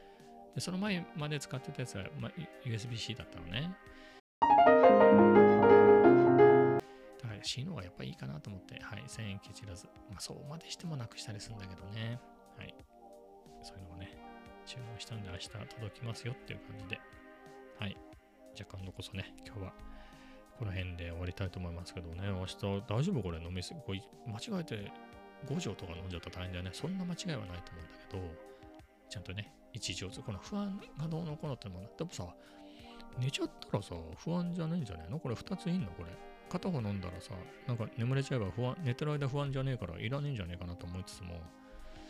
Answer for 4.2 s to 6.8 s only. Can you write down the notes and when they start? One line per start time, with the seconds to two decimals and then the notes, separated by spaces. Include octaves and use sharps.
4.42 A#5
4.50 G#5
4.58 F5
4.66 C4 A#4 D#5
4.83 C5 F5
4.89 G#3
5.00 A#4 D#5
5.12 G#2
5.18 F4 A#4
5.35 G#1 G#4
5.58 G#1 A#4
5.69 G#4
5.81 G#2
5.87 G#4
6.04 C3 F4
6.26 C3
6.38 G#4
6.49 C3